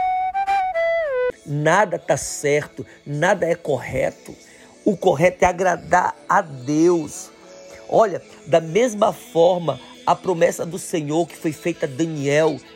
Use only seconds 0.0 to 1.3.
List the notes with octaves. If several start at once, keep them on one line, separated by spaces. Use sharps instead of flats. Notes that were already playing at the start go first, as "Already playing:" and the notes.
Already playing: F#5
G5
G5
F#5
E5
B4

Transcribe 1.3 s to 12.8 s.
nada está certo, nada é correto. O correto é agradar a Deus. Olha, da mesma forma, a promessa do Senhor que foi feita a Daniel